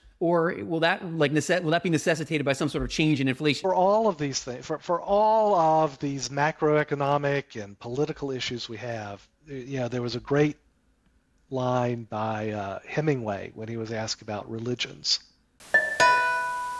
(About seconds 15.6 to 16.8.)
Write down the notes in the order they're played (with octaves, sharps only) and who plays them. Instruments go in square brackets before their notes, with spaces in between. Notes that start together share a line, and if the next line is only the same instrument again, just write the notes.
[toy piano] D#5
[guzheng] B4 [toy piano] D#5 E5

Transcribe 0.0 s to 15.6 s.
Or will that like necess- will that be necessitated by some sort of change in inflation? For all of these things, for, for all of these macroeconomic and political issues we have, you know, there was a great line by uh, Hemingway when he was asked about religions.